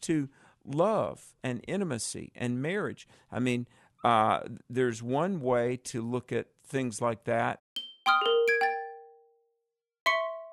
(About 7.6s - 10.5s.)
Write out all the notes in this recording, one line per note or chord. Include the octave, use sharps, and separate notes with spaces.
G7
G5 C6 D#6 F6
G#4 A#4
G#6 D7
G5 A6
E5 C6 C#6 B6 C#7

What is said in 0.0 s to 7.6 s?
to love and intimacy and marriage, I mean, uh, there's one way to look at things like that